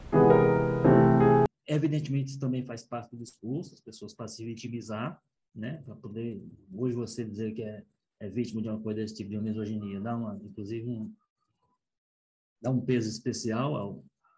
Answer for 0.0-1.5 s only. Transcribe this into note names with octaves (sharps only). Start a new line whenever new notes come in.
C3 E3 G#3 B3 G#4
A#4
C3 E3 A3 C4
G#4